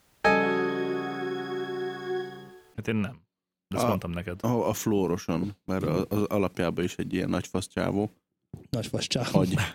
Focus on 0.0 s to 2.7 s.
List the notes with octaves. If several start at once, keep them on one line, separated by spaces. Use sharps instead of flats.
C#3 F3 G3 F#4 A4 D#5 G#5 G#6